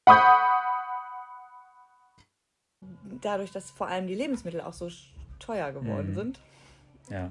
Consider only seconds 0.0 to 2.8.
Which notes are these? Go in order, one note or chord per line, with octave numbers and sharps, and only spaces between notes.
F#5 B5 C#6 D#6 G6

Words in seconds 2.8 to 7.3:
dadurch, dass vor allem die Lebensmittel auch so teuer geworden Mhm. sind, Ja.